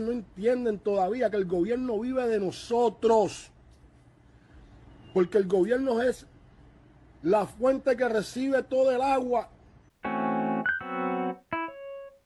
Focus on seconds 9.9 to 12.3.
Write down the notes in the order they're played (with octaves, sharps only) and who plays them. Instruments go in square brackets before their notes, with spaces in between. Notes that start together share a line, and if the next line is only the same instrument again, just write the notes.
[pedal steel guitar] E3 A3 C4 C#4 F#4
F#6 G6
F#3 B3 C4 F#4 E6
E4
C#5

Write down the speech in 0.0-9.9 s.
no entienden todavía que el gobierno vive de nosotros. Porque el gobierno es la fuente que recibe todo el agua